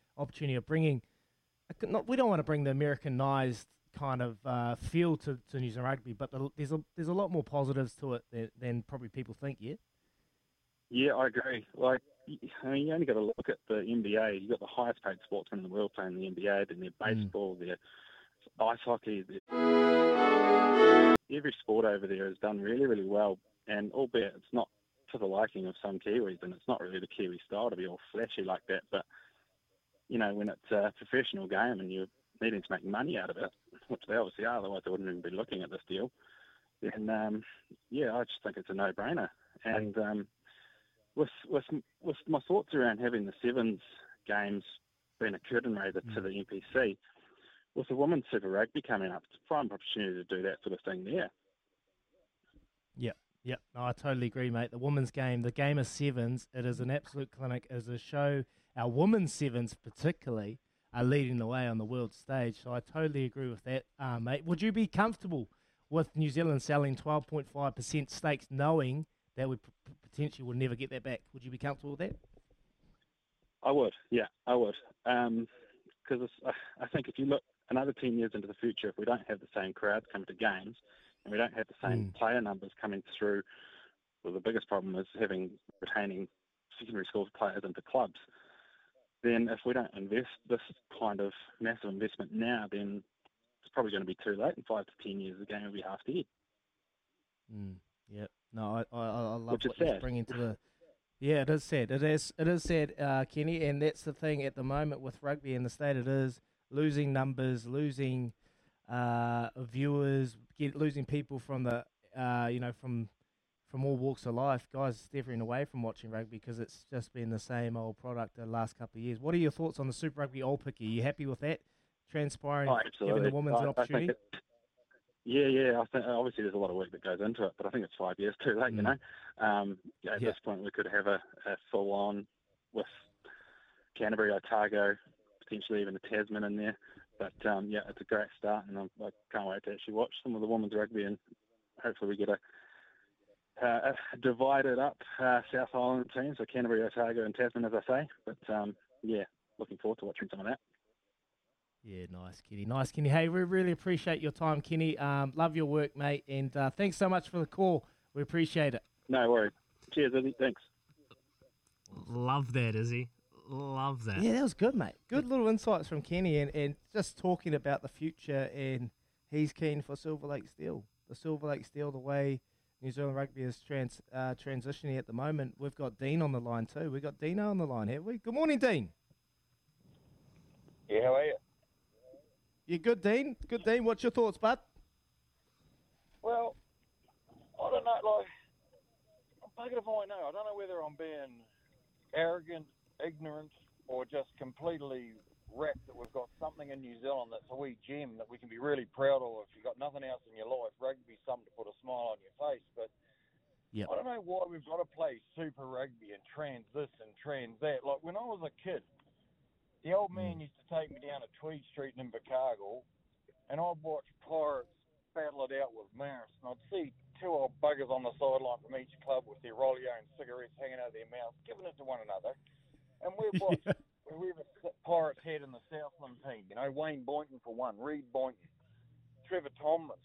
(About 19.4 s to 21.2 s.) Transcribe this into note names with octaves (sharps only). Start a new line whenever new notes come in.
E3 B3 E4 G#4 B4
G#3 B3 D4 F#4 A4
G#4
D3 G#3 B3 E4 F#4 A4